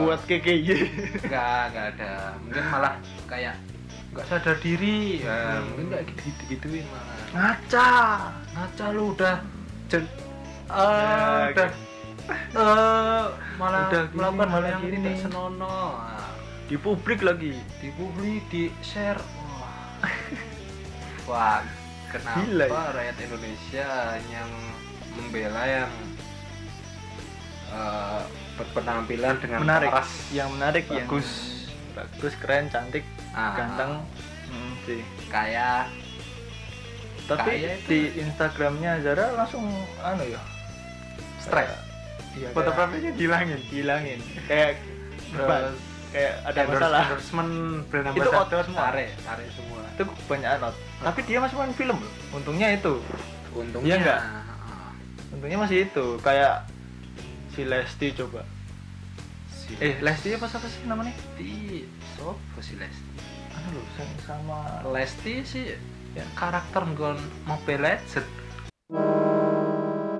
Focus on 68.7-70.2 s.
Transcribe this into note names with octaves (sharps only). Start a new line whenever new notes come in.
D#3 G3 G#3 E4